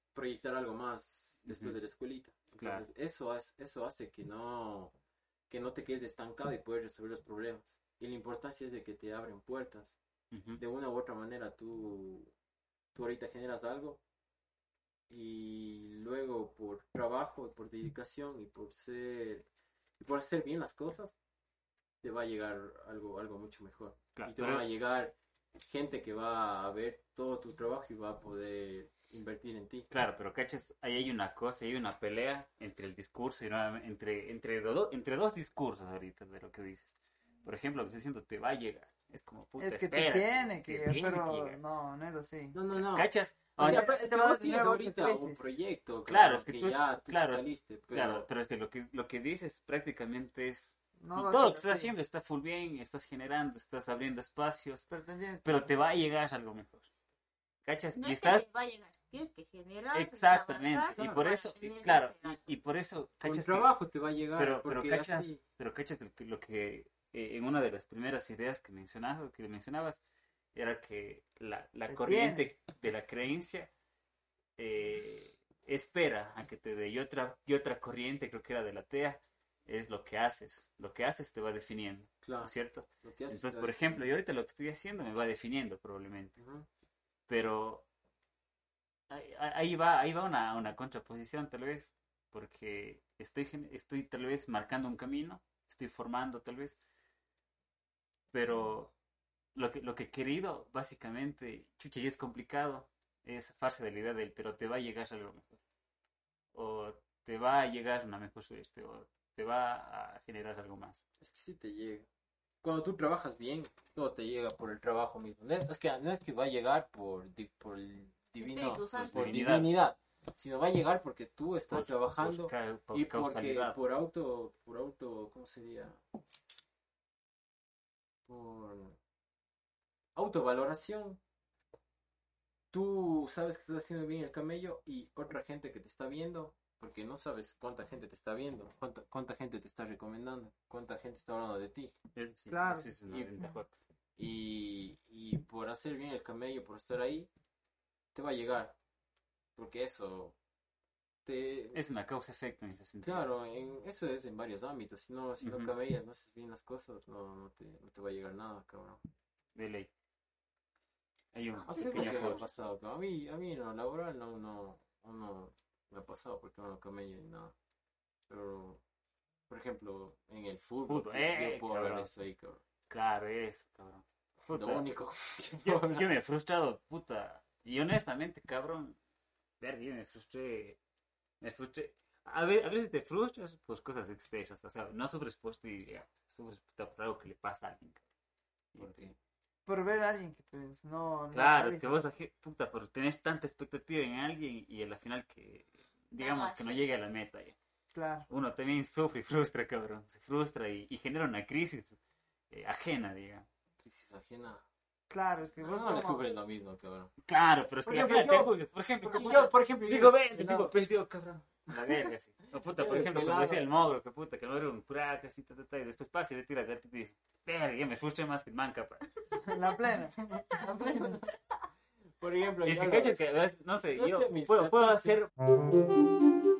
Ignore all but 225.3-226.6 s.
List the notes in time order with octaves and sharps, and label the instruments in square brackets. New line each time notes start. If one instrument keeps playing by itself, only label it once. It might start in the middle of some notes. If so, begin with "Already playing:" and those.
[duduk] C3
[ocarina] G4
[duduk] D3
[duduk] F3 [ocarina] F4
[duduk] G4
[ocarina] D4
[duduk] G4
[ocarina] D4 [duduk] F4
[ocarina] G4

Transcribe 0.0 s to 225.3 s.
proyectar algo más después de la escuelita. Claro. entonces eso es, eso hace que no que no te quedes estancado y puedes resolver los problemas y la importancia es de que te abren puertas de una u otra manera tú tú ahorita generas algo y luego por trabajo y por dedicación y por ser y por hacer bien las cosas te va a llegar algo algo mucho mejor Claro, y te pero- van a llegar gente que va a ver todo tu trabajo y va a poder invertir en ti. Claro, pero cachas, ahí hay una cosa, hay una pelea entre el discurso y nuevamente- entre, entre, do- entre dos discursos ahorita de lo que dices. Por ejemplo, lo que estoy diciendo te va a llegar. Es como, puta, Es que espérate, te tiene que, te tiene pero que llegar. no, no es así. No, no, no. ¿Cachas? O sea, Ahora- te vas a vos tienes tener ahorita un proyecto, Claro, es que tú- ya tú claro, saliste, pero Claro, pero es que lo que, lo que dices prácticamente es... No y va a todo lo que estás así. haciendo está full bien, estás generando, estás abriendo espacios, Pero te tienes- pero te va a llegar algo mejor. ¿Cachas? No y es estás... que te va a llegar. Tienes que generar. Exactamente, trabajar y por para eso, y tener claro, ese y, y por eso, con ¿cachas? que- trabajo te va a llegar. pero, pero porque cachas, así- pero cachas lo que, lo que eh, en una de las primeras ideas que mencionabas, que mencionabas era que la, corriente de la creencia eh, espera a que te dé y otra, y otra corriente, creo que era de la TEA, es lo que haces. Lo que haces te va definiendo, ¿no claro, es cierto? lo que haces Entonces, por ejemplo, yo ahorita lo que estoy haciendo me va definiendo probablemente pero ahí, ahí va, ahí va una, una contraposición tal vez, porque estoy, estoy tal vez marcando un camino, estoy formando tal vez, pero lo que, lo que he querido básicamente, chucha, y es complicado, es zafarse de la idea del, pero te va a llegar algo mejor, o te va a llegar una mejor suerte, o te va a generar algo más. Es que sí te llega. Cuando tú trabajas bien, todo te llega por el trabajo mismo. Es, que no es que va a llegar por, por el divino, por, por Divinidad. divinidad, sino va a llegar porque tú estás Por- trabajando por ca- por y porque por auto, por auto, ¿cómo sería? Por autovaloración. Tú sabes que estás haciendo bien el camello y otra gente que te está viendo, porque no sabes cuánta gente te está viendo, cuánta, cuánta gente te está recomendando, cuánta gente está hablando de ti. Sí, Claro. sí es una Y-. Y, y por hacer bien el camello, por estar ahí, te va a llegar. Porque eso te... Es una causa-efecto en ese sentido. Claro, en, eso es en varios ámbitos. Si no, si no Ujú. camellas, no haces bien las cosas, no, no, te, no te va a llegar nada, cabrón. De ley. Hay un Así es lo pequeño que me ha pasado. cabrón. A mí, a mí en lo laboral no, no, no me ha pasado porque no camello ni nada. Pero, por ejemplo, en el fútbol, Fútbol, yo- eh, yo puedo cabrón. eso ahí, cabrón. Claro, eso, cabrón. Puta. Lo único que Yo, yo me he frustrado, puta. Y honestamente, cabrón, verga, yo me frustré. Me frustré. A ver, a veces te frustras por cosas externas, o sea, no sufres por ti, digamos, sufres por algo que le pasa a alguien. cabrón. Porque Por ver a alguien que pues no... no Claro, es que vos, puta, por tener tanta expectativa en alguien y a la final que, digamos, No, que no llegue a la meta. ya. Claro. Uno también sufre y frustra, cabrón. Se frustra y, y genera una crisis eh, ajena, digamos. crisis ajena. Claro, es que No, vos no le sufres lo mismo, cabrón. Claro, pero es Por que al ejemplo, yo-. Por ejemplo, Porque yo, por ejemplo, digo, ven, yo digo, no- pues digo, cabrón. La verga, sí. O puta, por ejemplo, como decía el mogro, que puta, que no era un crack, así, ta, ta, ta, y después pasa y le tira gatito y dice, verga, ya me frustré más que el man, capaz. La plena. La plena. Por ejemplo, Y yo que, que, a no sé, No yo puedo, puedo 14 hacer